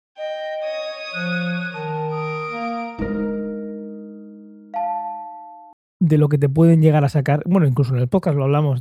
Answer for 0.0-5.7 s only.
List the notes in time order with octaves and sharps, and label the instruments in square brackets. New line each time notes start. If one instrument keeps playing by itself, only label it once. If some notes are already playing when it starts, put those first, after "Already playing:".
[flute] D#5 [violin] G5
[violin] C#5 D#6
[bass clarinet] F3 [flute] F#6
[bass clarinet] D#3 [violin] A#4 [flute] A5
[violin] A#4 D7 [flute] D#6
[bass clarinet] A#3
[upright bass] G#3 D4 [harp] D#4 A#4
[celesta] F5 A5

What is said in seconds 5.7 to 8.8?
de lo que te pueden llegar a sacar, bueno, incluso en el podcast lo hablamos,